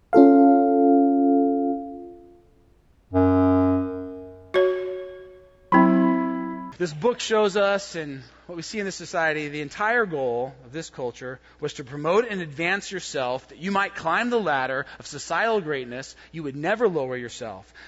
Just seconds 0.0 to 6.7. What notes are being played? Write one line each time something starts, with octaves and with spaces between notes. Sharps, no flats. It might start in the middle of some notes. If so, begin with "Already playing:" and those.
C#4 F4 A4 F5
F#2
F#4 C#5
F#3 C4 E4 B5